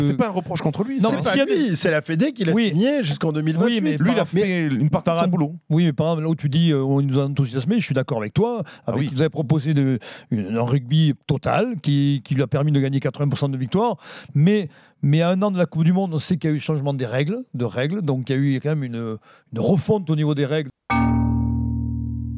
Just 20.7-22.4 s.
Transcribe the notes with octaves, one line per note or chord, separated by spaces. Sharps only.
D#2 A#2 A#3 C#4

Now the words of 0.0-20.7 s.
Ce c'est pas un reproche contre lui. Non, c'est pas lui. C'est la Fédé qui l'a signé jusqu'en 2028. Oui, mais lui, il a fait une partie de son boulot. Oui, mais par exemple, là où tu dis, euh, on nous enthousiasmé, je suis d'accord avec toi. Ah avec, Vous avez proposé de, un rugby total qui, qui, lui a permis de gagner 80% de victoires. Mais, mais à un an de la Coupe du Monde, on sait qu'il y a eu changement des règles, de règles. Donc il y a eu quand même une, une refonte au niveau des règles.